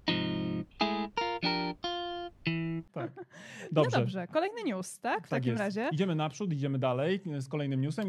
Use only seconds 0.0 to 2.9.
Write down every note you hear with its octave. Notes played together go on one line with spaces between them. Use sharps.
G#2 C3 F3 D#4
G#3 A3 E4 G#4
F4 A#4
F3 D4 G4 A#4
F4
E3